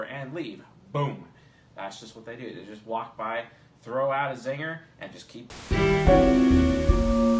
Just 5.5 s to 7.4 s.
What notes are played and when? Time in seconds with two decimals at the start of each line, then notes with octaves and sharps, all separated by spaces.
5.71 D#3 G3 E4
6.07 E3 G#3 C4 D4 F4 F#4 C#5 F#5
6.51 D#2
6.89 A#3 F4 C#5 D6